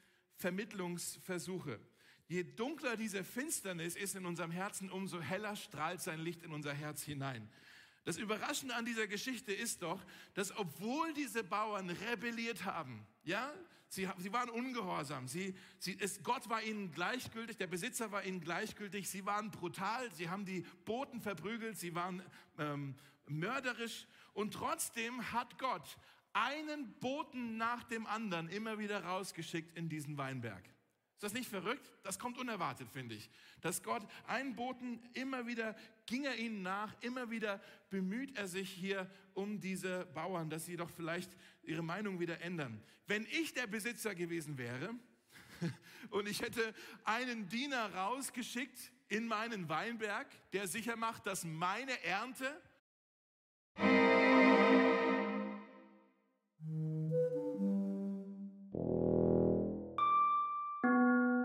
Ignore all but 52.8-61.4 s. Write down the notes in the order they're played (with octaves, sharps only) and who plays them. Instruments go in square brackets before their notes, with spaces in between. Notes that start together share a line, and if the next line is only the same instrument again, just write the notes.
[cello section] G3 G#3 C4 E4 A#4 D#5
[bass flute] D#3
B4
D4
G3
[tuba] E1
[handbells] D6
B3